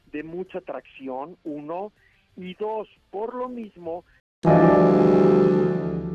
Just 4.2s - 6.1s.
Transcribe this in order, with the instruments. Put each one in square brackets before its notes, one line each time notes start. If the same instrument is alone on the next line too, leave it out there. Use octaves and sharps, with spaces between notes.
[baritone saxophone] D2 [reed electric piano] E3 F3 [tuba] G3 [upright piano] D5 D#5 G#5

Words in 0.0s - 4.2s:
de mucha tracción, uno, y dos, por lo mismo